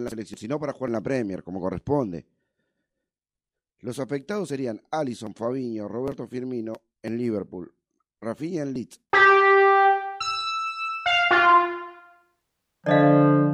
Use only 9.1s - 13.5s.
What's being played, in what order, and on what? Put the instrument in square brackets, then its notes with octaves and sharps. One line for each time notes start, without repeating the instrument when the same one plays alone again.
[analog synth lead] G4
E6
F5
F4
[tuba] D3 [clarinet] F3 [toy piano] D5 D#5 F5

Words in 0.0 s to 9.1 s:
en la selección, sino para jugar en la Premier, como corresponde. Los afectados serían Alison, Fabinho, Roberto Firmino en Liverpool, Rafinha en Leeds,